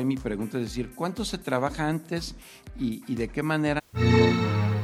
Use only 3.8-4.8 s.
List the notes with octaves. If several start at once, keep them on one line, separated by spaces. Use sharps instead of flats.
F2 A#2 A4 E6 A#6 C#7
G#2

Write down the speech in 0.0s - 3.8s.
mi pregunta, es decir, ¿cuánto se trabaja antes y, de qué manera